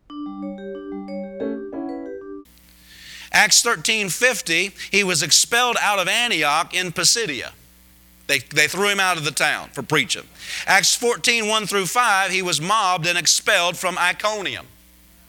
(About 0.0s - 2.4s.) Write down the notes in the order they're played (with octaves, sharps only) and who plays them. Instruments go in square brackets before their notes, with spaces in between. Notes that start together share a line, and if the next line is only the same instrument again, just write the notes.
[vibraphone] D4
G3
C#5
G4
D4
G3
C#5
G4
[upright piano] A3 C#4 [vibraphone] G4
[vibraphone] D4
[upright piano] C#4 E4 [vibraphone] F#5
[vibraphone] B4
G4
D4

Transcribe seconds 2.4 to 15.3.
Acts 13, 50, he was expelled out of Antioch in Pisidia. They, they threw him out of the town for preaching. Acts 14, 1 through 5, he was mobbed and expelled from Iconium.